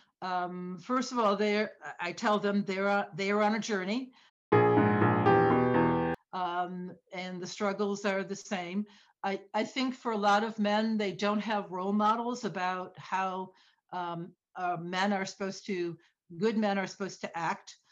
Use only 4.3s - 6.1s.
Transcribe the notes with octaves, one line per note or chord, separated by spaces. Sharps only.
A#1 G#4
G#2
A#1
E2 G4
B2
E2